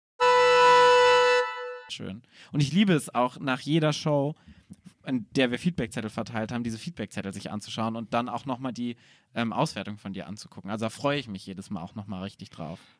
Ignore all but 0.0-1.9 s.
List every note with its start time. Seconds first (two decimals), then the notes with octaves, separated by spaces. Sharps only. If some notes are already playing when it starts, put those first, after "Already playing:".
0.21 B4 A5 B5 E6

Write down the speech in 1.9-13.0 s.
schön. Und ich liebe es auch nach jeder Show, in der wir Feedbackzettel verteilt haben, diese Feedbackzettel sich anzuschauen und dann auch nochmal die ähm, Auswertung von dir anzugucken. Also da freue ich mich jedes Mal auch nochmal richtig drauf.